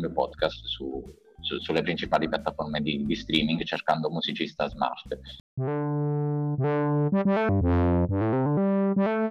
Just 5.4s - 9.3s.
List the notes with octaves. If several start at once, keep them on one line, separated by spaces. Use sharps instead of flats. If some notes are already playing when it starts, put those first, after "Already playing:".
C3
D3
C3
D3
G3
G3
A3
G2
F2
G2
A2
C3
D3
G3
G3
A3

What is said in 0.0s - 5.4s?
mio podcast su, su, sulle principali piattaforme di, di, streaming cercando musicista smart.